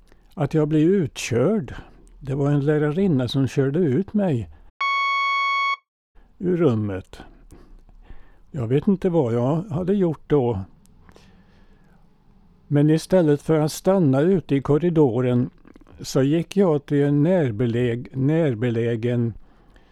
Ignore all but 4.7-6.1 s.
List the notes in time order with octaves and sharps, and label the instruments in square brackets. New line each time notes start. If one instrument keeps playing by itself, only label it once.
[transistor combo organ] C#6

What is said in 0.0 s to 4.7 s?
att jag blev utkörd det var en lärarinna som körde ut mig